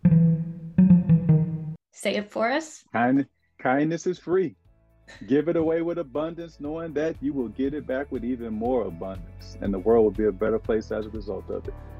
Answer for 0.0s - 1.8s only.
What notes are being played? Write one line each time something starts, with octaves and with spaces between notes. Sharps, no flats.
F3
E3
F#3
F3
E3
D#3